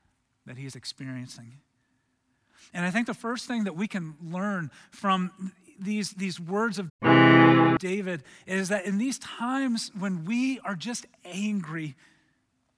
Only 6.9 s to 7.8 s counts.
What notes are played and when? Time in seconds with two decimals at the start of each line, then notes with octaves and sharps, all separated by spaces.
7.03 C3 E3 G#3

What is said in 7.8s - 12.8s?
David is that in these times when we are just angry,